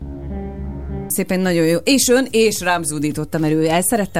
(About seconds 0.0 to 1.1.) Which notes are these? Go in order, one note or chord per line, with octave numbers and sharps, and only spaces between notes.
C#2
C#3
G3
C#2
C#2
C#3
G3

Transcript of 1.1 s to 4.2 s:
szépen, nagyon jó. És ön, és rám zúdította, mert ő el szerette